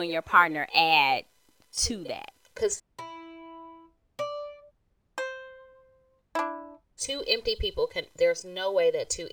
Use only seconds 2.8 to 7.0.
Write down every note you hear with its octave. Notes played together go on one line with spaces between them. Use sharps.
E4
D5
C5
D4 E4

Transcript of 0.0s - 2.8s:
and your partner add to that. Because